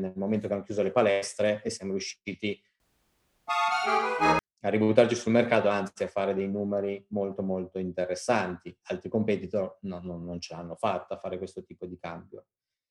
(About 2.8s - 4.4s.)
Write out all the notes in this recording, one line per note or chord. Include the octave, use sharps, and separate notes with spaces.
F5 A5 C#6 D#6
F#5 F6
A3 G4 G#4 G5
B4
D#2 E3 D#4 G#4 G#5